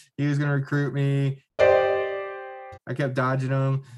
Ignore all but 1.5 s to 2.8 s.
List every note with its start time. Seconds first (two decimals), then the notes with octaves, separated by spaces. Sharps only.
1.59 G4 C5 D5 D#5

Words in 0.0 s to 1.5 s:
He was going to recruit me.